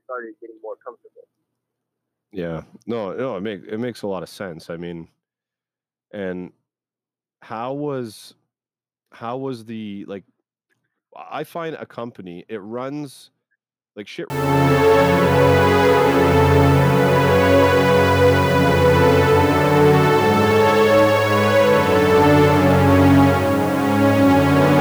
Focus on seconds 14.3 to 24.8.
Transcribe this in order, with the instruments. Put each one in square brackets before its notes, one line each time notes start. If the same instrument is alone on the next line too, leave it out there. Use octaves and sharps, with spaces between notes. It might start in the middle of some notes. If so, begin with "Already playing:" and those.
Already playing: [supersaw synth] F2 C#3 A4
C#5
F#2 C#3 B4
G#4
F2 C#3 A4
F#2 C#3 B4
C#5
F#2 C#3 B4
F2 C#3 B4
A4
F#2 D3
F#4
G#2 A4
C#5
G#2
B4
F#2 D3 A4
D4
F#2 C#3 C#4
G#2
C#4
F#2
D3
B3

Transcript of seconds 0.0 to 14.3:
started getting more comfortable. Yeah. No, no, it makes it makes a lot of sense. I mean, and how was how was the like I find a company, it runs like shit